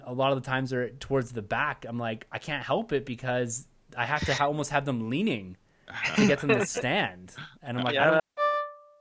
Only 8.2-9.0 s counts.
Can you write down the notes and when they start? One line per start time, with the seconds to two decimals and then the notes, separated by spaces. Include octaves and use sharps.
8.38 D5